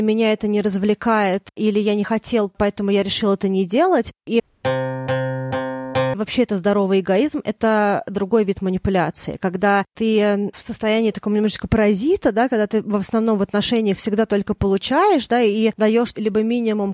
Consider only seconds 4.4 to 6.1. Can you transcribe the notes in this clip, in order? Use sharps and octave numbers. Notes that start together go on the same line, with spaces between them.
C3
C3
C3
C3